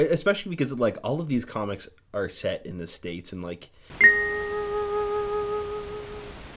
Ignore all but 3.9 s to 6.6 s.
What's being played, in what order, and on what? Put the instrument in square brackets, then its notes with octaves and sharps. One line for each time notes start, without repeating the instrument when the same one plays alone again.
[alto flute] G#4 [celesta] A#6 C7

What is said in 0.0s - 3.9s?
Especially because like all of these comics are set in the states and like